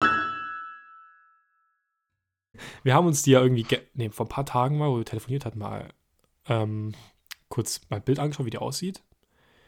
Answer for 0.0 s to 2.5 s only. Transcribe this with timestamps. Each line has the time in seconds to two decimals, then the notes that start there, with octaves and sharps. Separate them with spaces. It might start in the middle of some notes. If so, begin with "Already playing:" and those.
0.02 E6 F#6 G#6